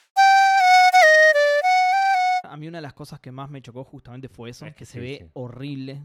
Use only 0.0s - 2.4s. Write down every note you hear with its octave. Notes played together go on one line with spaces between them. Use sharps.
G5
F#5
F#5
D#5
D5
F#5
G5
F#5